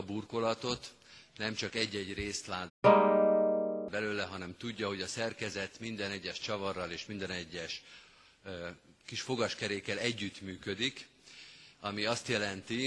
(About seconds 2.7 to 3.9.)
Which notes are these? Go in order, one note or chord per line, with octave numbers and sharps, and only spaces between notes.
G3 G#3 A#3 D#4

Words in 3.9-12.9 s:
belőle, hanem tudja, hogy a szerkezet minden egyes csavarral és minden egyes kis fogaskerékkel együtt működik, ami azt jelenti,